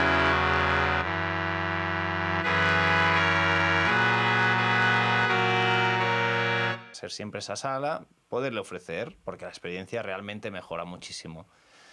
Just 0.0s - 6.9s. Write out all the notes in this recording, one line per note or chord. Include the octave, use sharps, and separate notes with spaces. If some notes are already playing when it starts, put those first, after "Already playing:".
Already playing: E2 C#3 F#3 C#4 E4
F#2 E3
F#2 E3 G#4 B4
A#4 C#5
A#2 F#3 G#4 B4
G#4 B4
A#2 F#3 F#4 A#4
A#4 C#5